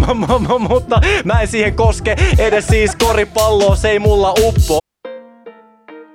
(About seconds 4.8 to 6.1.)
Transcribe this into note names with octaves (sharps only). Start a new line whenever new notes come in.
A#3 C5
A3 A#4
D#4 A#4